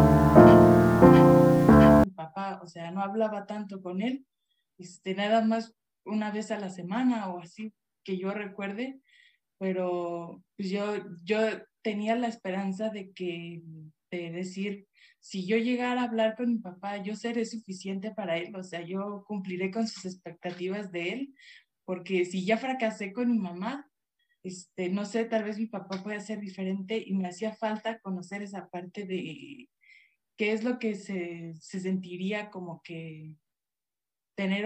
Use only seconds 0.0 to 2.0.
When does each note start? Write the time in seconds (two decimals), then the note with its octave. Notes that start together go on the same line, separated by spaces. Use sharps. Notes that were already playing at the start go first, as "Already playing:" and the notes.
Already playing: D#2 D3 A3
0.35 A#2 F3 A3 D#4
1.02 D3 F3 C4
1.68 D2 D3 A3